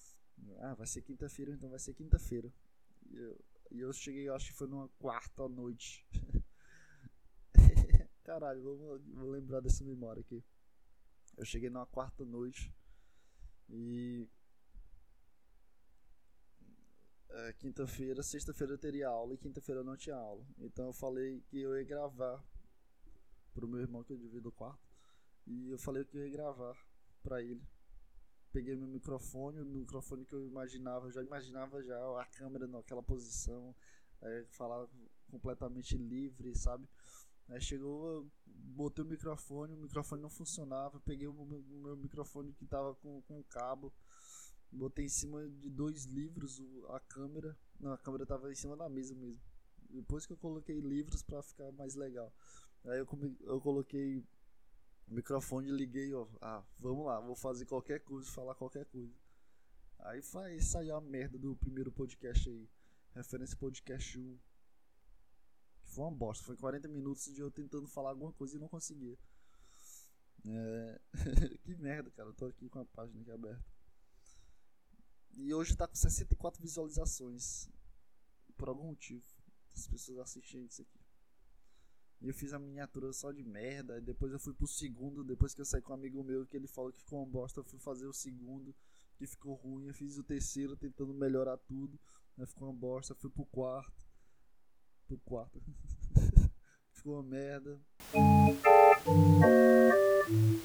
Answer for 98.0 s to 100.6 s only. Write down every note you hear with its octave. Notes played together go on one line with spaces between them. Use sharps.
F#2 D3 G#3 G#5
G#4 A4 D5 F5 G5 A5
G2 D#3 E3 D4
A#3 F#4 C5 D#5
G4 D5
A2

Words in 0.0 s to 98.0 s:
Ah, vai ser quinta-feira, então vai ser quinta-feira. E eu, e eu cheguei, eu acho que foi numa quarta noite. Caralho, vou, vou lembrar dessa memória aqui. Eu cheguei numa quarta noite e é, quinta-feira, sexta-feira eu teria aula e quinta-feira eu não tinha aula. Então eu falei que eu ia gravar pro meu irmão que eu divido o quarto. E eu falei que eu ia gravar para ele. Peguei meu microfone, o microfone que eu imaginava, eu já imaginava já a câmera naquela posição, é, falar completamente livre, sabe? Aí chegou, botei o microfone, o microfone não funcionava, peguei o meu, meu microfone que tava com, com cabo, botei em cima de dois livros a câmera, não, a câmera tava em cima da mesa mesmo. Depois que eu coloquei livros para ficar mais legal. Aí eu, eu coloquei o microfone liguei, ó, ah, vamos lá, vou fazer qualquer coisa, falar qualquer coisa. Aí faz, saiu a merda do primeiro podcast aí, referência podcast 1 foi uma bosta. Foi 40 minutos de eu tentando falar alguma coisa e não conseguia. É... que merda, cara. Eu tô aqui com a página aqui aberta. E hoje tá com 64 visualizações. Por algum motivo. As pessoas assistindo isso aqui. E eu fiz a miniatura só de merda. E depois eu fui pro segundo. Depois que eu saí com um amigo meu que ele falou que ficou uma bosta, eu fui fazer o segundo. Que ficou ruim. Eu fiz o terceiro tentando melhorar tudo. Aí ficou uma bosta. Fui pro quarto pro quarto. Ficou uma merda.